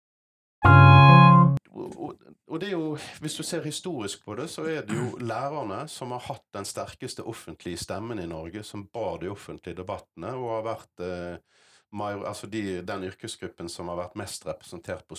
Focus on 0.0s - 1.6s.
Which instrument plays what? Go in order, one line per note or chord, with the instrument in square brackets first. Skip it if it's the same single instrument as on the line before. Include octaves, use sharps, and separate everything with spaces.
[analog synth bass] G2 [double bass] C#3 [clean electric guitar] F4 [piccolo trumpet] G#5
[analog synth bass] F3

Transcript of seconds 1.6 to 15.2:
og, og, det er jo Hvis du ser historisk på det, så er det jo lærerne som har hatt den sterkeste offentlige stemmen i Norge, som bar de offentlige debattene, og har vært eh, major, altså de, den yrkesgruppen som har vært mest representert på